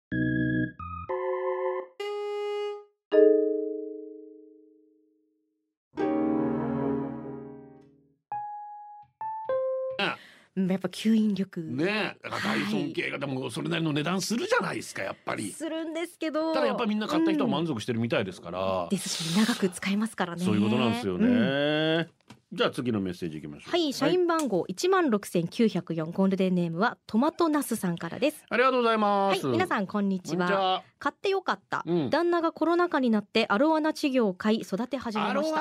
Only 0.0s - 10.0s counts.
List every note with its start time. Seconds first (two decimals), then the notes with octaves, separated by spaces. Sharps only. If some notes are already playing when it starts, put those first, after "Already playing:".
0.12 D2 C3 F#3 B3 D#4 G#6
0.79 F2 D#6
1.09 F#4 C5 A5 B5 C6
2.00 G#4
3.12 D#4 G#4 A4 D#5
5.97 D#2 C#3 D#4 G4 C#5
8.32 G#5
9.21 A5
9.49 C5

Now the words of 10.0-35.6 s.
うんやっぱ吸引力。ねだからダイソン系がでもそれなりの値段するじゃないですかやっぱり。するんですけど。ただやっぱみんな買った人はうん。満足してるみたいですから、ですし、長く使えますからね。そういうことなんですよね、うん。じゃあ次のメッセージいきましょう。はい、社員番号16,904ゴールデンネームはトマトナスさんからです。ありがとうございます、はい、皆さんこんにち。は。買ってよかった、うん。旦那がコロナ禍になってアロワナ稚魚を買い育て始めました。